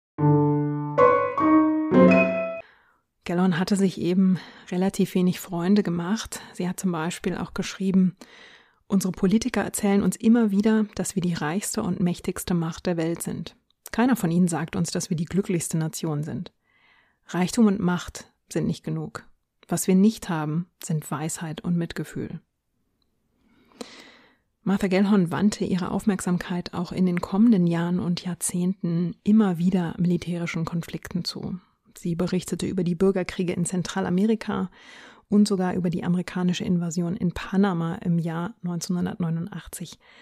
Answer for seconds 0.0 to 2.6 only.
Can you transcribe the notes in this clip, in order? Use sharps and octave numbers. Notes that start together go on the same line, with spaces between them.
D3
B4 C#5 C6 C#6
D#4 C#6
F#3 C4
E5 D#7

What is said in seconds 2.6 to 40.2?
Gellon hatte sich eben relativ wenig Freunde gemacht. Sie hat zum Beispiel auch geschrieben, unsere Politiker erzählen uns immer wieder, dass wir die reichste und mächtigste Macht der Welt sind. Keiner von ihnen sagt uns, dass wir die glücklichste Nation sind. Reichtum und Macht sind nicht genug. Was wir nicht haben, sind Weisheit und Mitgefühl. Martha Gellhorn wandte ihre Aufmerksamkeit auch in den kommenden Jahren und Jahrzehnten immer wieder militärischen Konflikten zu. Sie berichtete über die Bürgerkriege in Zentralamerika und sogar über die amerikanische Invasion in Panama im Jahr 1989.